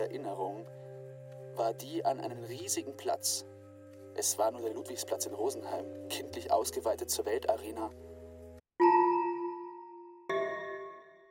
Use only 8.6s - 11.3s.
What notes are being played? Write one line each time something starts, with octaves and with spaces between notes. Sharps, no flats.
F4 A5 A#5
G4 D#5 E5